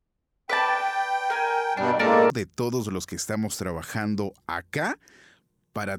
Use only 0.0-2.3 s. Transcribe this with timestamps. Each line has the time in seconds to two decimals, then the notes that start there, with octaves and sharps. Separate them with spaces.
0.49 B4 D5 G5 A5
1.30 A#4 G#5
1.77 G2 B2 G3 D4
1.99 A2 G#3 A#3 A4 A#4 D5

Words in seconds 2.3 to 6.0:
de todos los que estamos trabajando acá para